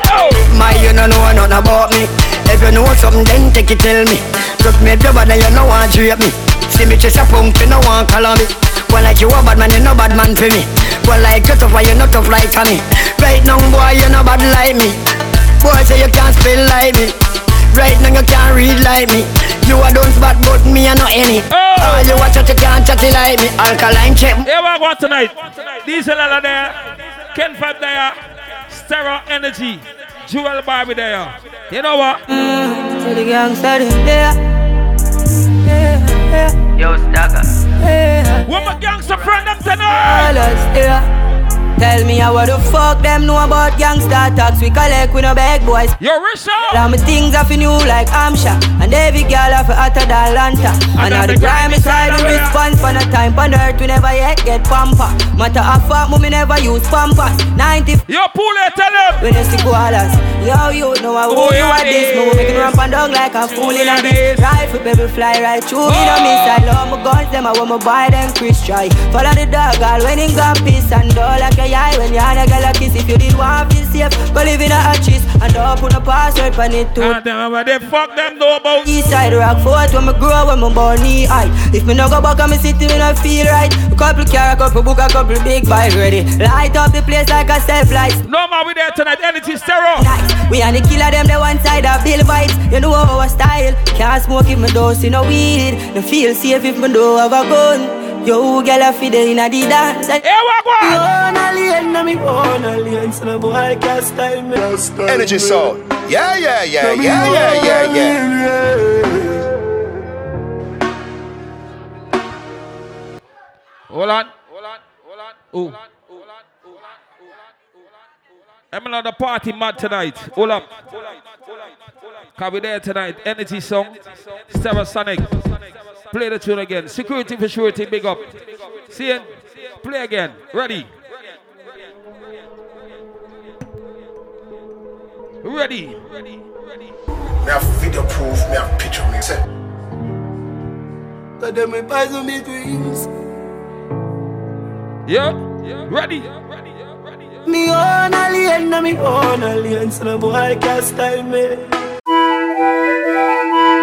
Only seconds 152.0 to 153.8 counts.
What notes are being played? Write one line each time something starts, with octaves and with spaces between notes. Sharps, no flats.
E4 B4 B5
A5
E5
E4 B4 G5
E5
D5
E4 B4 E5
G5
A5
A5
E4 B4 B5
A5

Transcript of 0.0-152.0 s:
Oh. My, you no know nothing about me. If you know something, then take it tell me. Just me the bad, and you no want drape me. See me chase a punk, you no want color me. Well like you a bad man, you no bad man for me. Well like you tough, why you not tough like me. Right now, boy, you no bad like me. Boy say you can't spell like me. Right now you can't read like me. You a don't spot, but me a no any. Oh. All you watch out, you can't chat like me. Alkaline check. Here we go tonight. Diesel Ella there. Ken Fab there. Stereo Energy. Jewel Barbie there. You know what? Mm, to the gangster, yeah. Yo, Stagger. What my gangster friend them tonight? Yeah. Tell me how the fuck them know about gangsta talks. We collect with no big boys. Yo, Risha. All my things are for new like Amsha. And every girl have hotter than Lanta. And now the grimy side we response for no time on earth. We never yet get pamper. Matter of fact, mommy never use pampers. 90. Yo, pull it, tell him. When you see koalas. Yo, you know I Oh, you yeah, are this. this. Me making ramp and down like a fool in a yeah, this. Rifle baby fly right through. Me no miss. Ah. I love my guns. Them I want my buy them Chris try. Follow the dog. All when him got piss and all like eye when you had a girl a kiss. If you did want feel safe, go live in a hatches and don't put a password on it too. Ah, damn, but they fuck them know about. East side rock fort when me grow when me born knee high. If me no go back and me city me no feel right. A couple car, a couple book, a couple big bike ready. Light up the place like a self light. No man, we there tonight. Energy stereo. Nice. We and the killer them the one side of Bill vibes. You know our style. Can't smoke if me don't see no weed. No feel safe if me don't have a gun. Yo, girl, I feel in a the dance. Hey, what, what? own alien, na me own alien, so no boy can style me. Energy sound. Yeah, yeah, yeah, yeah, yeah, yeah, yeah. Hold on. Hold on. Hold on. Ooh. I'm another party mad tonight. Hold up. Cause we there tonight. Energy song. Sonic. Play the tune again. Security for surety. Big up. See it? Play again. Ready. Ready. Me have video proof, me have picture me. Say. So them me poison me dreams. Yeah. Ready. Me own alien, na me own alien, so no boy can style me.